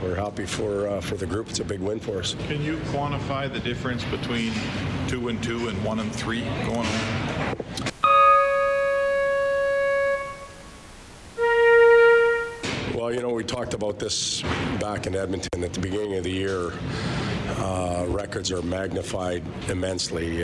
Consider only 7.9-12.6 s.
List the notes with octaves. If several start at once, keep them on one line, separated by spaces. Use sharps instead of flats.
C#5 D#6
A#4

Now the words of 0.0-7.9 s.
We're happy for uh, for the group. It's a big win for us. Can you quantify the difference between two and two and one and three going on?